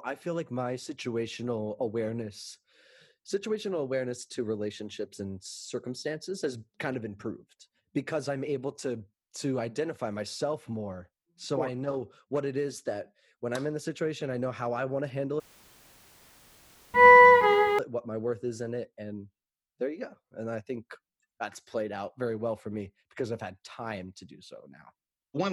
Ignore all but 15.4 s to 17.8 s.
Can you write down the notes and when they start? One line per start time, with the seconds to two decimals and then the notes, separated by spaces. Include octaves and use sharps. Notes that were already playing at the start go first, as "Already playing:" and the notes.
16.96 B4
17.44 G#4